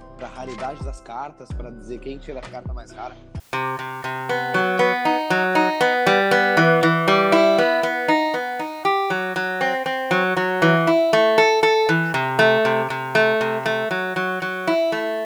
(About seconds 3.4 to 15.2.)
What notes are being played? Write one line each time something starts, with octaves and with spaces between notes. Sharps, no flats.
C3
C3
C3
B3
F#3
B3
D#4
F#3
D#4
B3
G3
B3
E3
E3
G3
E4
B3
B3
D#4
B3
D#4
G4
F#3
F#3
C4
C4
F#3
F#3
E3
E4
A3
A4
A4
E3
C3
A3
C3
C3
A3
C3
A3
F#3
F#3
F#3
E4
A3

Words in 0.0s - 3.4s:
pra raridade das cartas, pra dizer quem tira a carta mais rara.